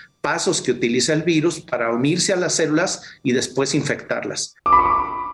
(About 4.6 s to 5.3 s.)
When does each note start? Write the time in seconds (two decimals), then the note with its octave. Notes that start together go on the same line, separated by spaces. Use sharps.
4.66 D6
4.72 B5
4.79 C#6
4.86 D6